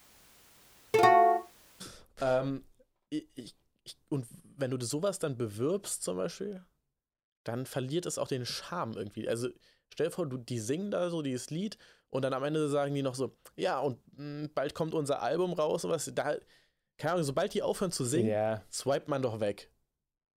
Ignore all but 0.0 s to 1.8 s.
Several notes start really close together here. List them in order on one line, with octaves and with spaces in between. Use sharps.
A4 F4 F#4